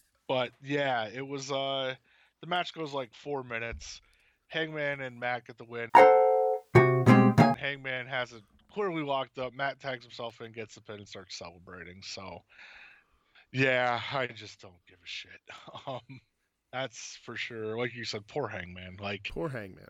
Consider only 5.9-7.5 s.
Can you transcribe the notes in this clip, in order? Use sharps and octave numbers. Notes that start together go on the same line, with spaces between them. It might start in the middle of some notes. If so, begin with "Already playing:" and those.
A4 C5 F#5 A#5
C3 F#4
B2 G3 G#3 C4 G4
C#3 A#3 E5 G#5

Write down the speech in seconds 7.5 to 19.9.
Hangman has it clearly locked up. Matt tags himself in, gets the pin, and starts celebrating. So, yeah, I just don't give a shit. Um, that's for sure. Like you said, poor Hangman. Like, Poor Hangman.